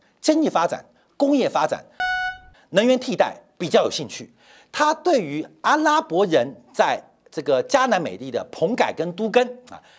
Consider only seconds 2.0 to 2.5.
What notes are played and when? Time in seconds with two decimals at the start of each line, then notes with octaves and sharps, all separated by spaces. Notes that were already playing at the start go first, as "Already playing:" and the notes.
Already playing: F#5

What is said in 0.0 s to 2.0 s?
经济发展、工业发展、